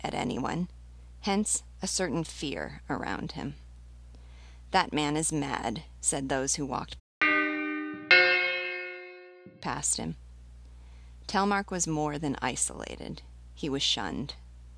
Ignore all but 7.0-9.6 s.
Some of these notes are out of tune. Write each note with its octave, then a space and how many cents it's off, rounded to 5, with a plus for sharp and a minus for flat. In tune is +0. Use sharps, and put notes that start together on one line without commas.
D#4 -40 G4 +0
F#4 -40 C5 +20